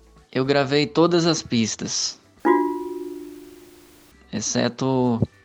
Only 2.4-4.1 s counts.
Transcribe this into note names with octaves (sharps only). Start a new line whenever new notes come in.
D4 F4 F#4